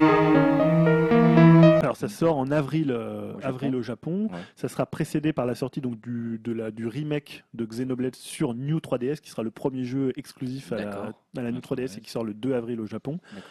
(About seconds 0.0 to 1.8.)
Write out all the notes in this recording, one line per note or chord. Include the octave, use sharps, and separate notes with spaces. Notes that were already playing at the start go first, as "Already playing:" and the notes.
Already playing: D#3
G#4
C#4
E3 D#5
A#4
A#3
E4
D#5